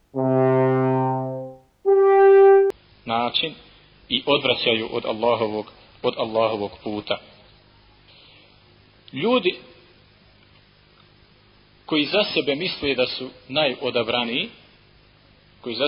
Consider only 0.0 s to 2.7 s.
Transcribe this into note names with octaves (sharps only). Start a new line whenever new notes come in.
C3
G4